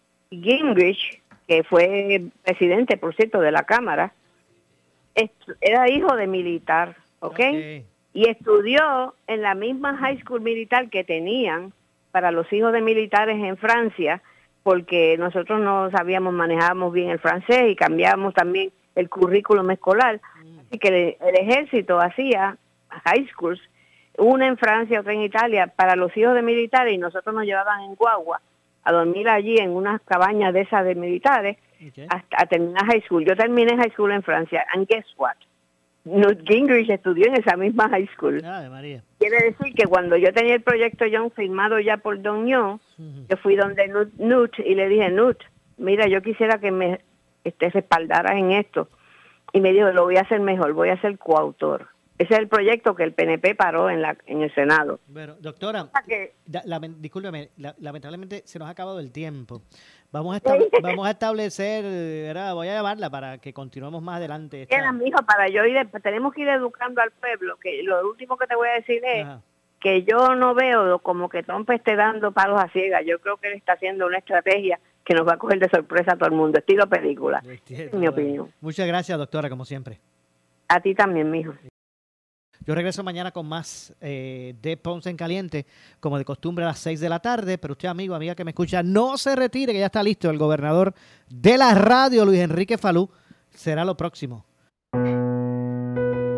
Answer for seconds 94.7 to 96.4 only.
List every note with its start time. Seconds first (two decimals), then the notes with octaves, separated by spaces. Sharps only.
94.93 B2 B4
95.96 B4
96.13 B4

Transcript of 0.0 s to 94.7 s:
Gingrich que fue presidente, por cierto, de la Cámara, era hijo de militar, ¿ok? Y estudió en la misma high school militar que tenían para los hijos de militares en Francia, porque nosotros no sabíamos, manejábamos bien el francés y cambiábamos también el currículum escolar. Así que el, ejército hacía high schools, una en Francia, otra en Italia, para los hijos de militares y nosotros nos llevaban en guagua a dormir allí en unas cabañas de esas de militares hasta a terminar high school. Yo terminé high school en Francia. And guess what? Newt Gingrich estudió en esa misma high school. María. Quiere decir que cuando yo tenía el proyecto John firmado ya por Don Young, yo fui donde Newt, Newt, y le dije, Newt, mira, yo quisiera que me este, respaldaras en esto. Y me dijo, lo voy a hacer mejor, voy a ser coautor. Ese es el proyecto que el PNP paró en, la, en el Senado. Bueno, doctora, discúlpeme, lamentablemente se nos ha acabado el tiempo. Vamos a, vamos a establecer, ¿verdad? voy a llamarla para que continuemos más adelante. Esta... mi hijo, para yo ir, tenemos que ir educando al pueblo, que lo último que te voy a decir es que yo no veo como que Trump esté dando palos a ciegas. Yo creo que él está haciendo una estrategia que nos va a coger de sorpresa a todo el mundo, estilo película, es mi opinión. Muchas gracias, doctora, como siempre. A ti también, mijo. Yo regreso mañana con más eh, de Ponce en Caliente, como de costumbre a las 6 de la tarde. Pero usted, amigo, amiga que me escucha, no se retire, que ya está listo el gobernador de la radio, Luis Enrique Falú. Será lo próximo.